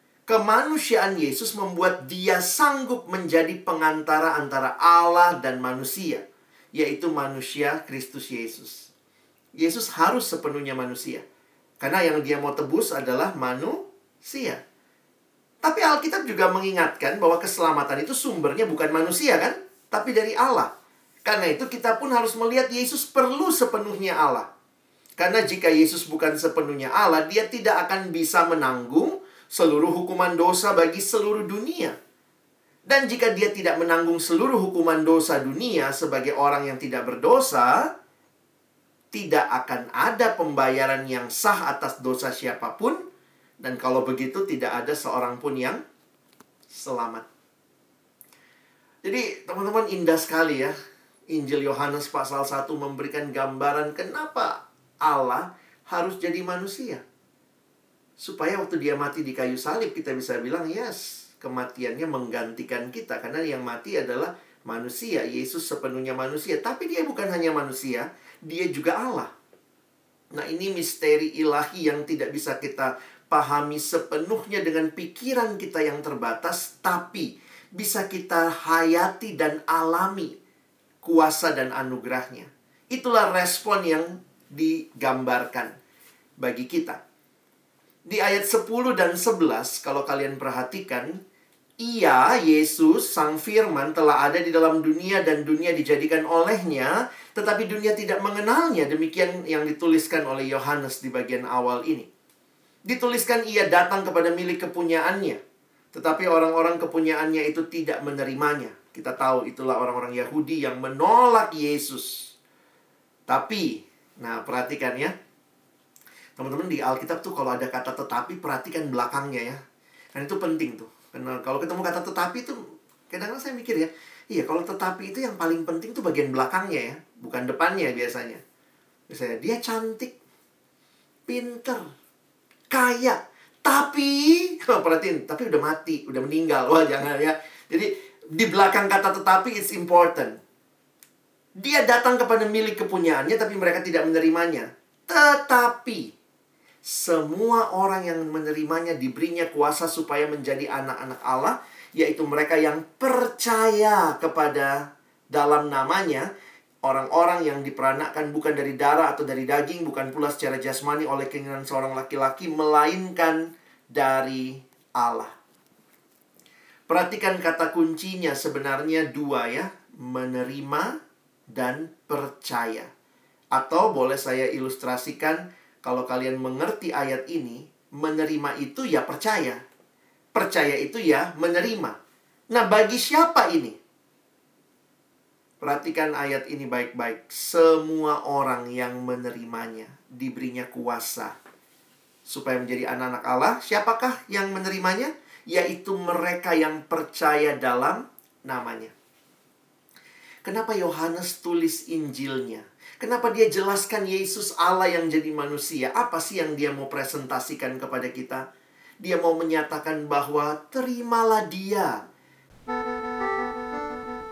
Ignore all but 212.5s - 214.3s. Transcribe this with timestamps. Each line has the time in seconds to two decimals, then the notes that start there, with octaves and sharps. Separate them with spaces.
212.68 B3 A4
212.85 B3
213.03 B3
213.20 G4
213.38 B3
213.55 B3
213.72 D4
213.89 B3
214.07 B3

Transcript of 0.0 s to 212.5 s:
Kemanusiaan Yesus membuat dia sanggup menjadi pengantara antara Allah dan manusia yaitu manusia Kristus Yesus. Yesus harus sepenuhnya manusia. Karena yang dia mau tebus adalah manusia. Tapi Alkitab juga mengingatkan bahwa keselamatan itu sumbernya bukan manusia kan? Tapi dari Allah. Karena itu kita pun harus melihat Yesus perlu sepenuhnya Allah. Karena jika Yesus bukan sepenuhnya Allah, dia tidak akan bisa menanggung seluruh hukuman dosa bagi seluruh dunia. Dan jika dia tidak menanggung seluruh hukuman dosa dunia sebagai orang yang tidak berdosa, tidak akan ada pembayaran yang sah atas dosa siapa pun. Dan kalau begitu tidak ada seorang pun yang selamat. Jadi teman-teman indah sekali ya. Injil Yohanes pasal 1 memberikan gambaran kenapa Allah harus jadi manusia. Supaya waktu dia mati di kayu salib kita bisa bilang, yes, kematiannya menggantikan kita karena yang mati adalah manusia. Yesus sepenuhnya manusia, tapi dia bukan hanya manusia, dia juga Allah. Nah, ini misteri ilahi yang tidak bisa kita pahami sepenuhnya dengan pikiran kita yang terbatas, tapi bisa kita hayati dan alami kuasa dan anugerahnya. Itulah respon yang digambarkan bagi kita. Di ayat 10 dan 11 kalau kalian perhatikan, ia, Yesus, Sang Firman telah ada di dalam dunia dan dunia dijadikan olehnya, tetapi dunia tidak mengenalnya. Demikian yang dituliskan oleh Yohanes di bagian awal ini. Dituliskan ia datang kepada milik kepunyaannya, tetapi orang-orang kepunyaannya itu tidak menerimanya. Kita tahu itulah orang-orang Yahudi yang menolak Yesus. Tapi, nah perhatikan ya. Teman-teman di Alkitab tuh kalau ada kata tetapi perhatikan belakangnya ya. Karena itu penting tuh. Karena kalau ketemu kata tetapi tuh kadang-kadang saya mikir ya, iya kalau tetapi itu yang paling penting tuh bagian belakangnya ya, bukan depannya biasanya. Misalnya dia cantik, pinter, kaya, tapi perhatiin, tapi udah mati, udah meninggal. Wah, jangan ya. Jadi di belakang kata tetapi it's important. Dia datang kepada milik kepunyaannya tapi mereka tidak menerimanya. Tetapi semua orang yang menerimanya diberinya kuasa supaya menjadi anak-anak Allah, yaitu mereka yang percaya kepada dalam namanya, orang-orang yang diperanakkan bukan dari darah atau dari daging, bukan pula secara jasmani oleh keinginan seorang laki-laki, melainkan dari Allah. Perhatikan kata kuncinya sebenarnya dua ya, menerima dan percaya. Atau boleh saya ilustrasikan kalau kalian mengerti ayat ini, menerima itu ya percaya. Percaya itu ya menerima. Nah, bagi siapa ini? Perhatikan ayat ini baik-baik. Semua orang yang menerimanya diberinya kuasa supaya menjadi anak-anak Allah. Siapakah yang menerimanya? Yaitu mereka yang percaya dalam namanya. Kenapa Yohanes tulis Injilnya? Kenapa dia jelaskan Yesus Allah yang jadi manusia? Apa sih yang dia mau presentasikan kepada kita? Dia mau menyatakan bahwa terimalah dia.